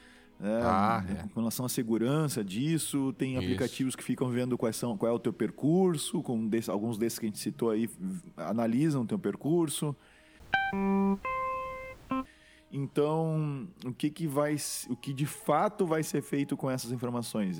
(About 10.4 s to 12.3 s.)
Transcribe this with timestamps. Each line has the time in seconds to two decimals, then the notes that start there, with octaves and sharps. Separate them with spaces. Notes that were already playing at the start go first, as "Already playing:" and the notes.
10.54 G5
10.73 G3
11.25 C5
12.11 C4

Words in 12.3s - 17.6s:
Então, o que, que vai, o que de fato vai ser feito com essas informações?